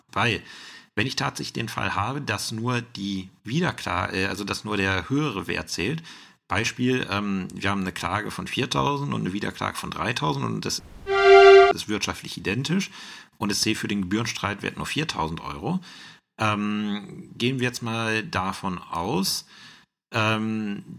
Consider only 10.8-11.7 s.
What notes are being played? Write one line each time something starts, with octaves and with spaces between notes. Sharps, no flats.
G4 F5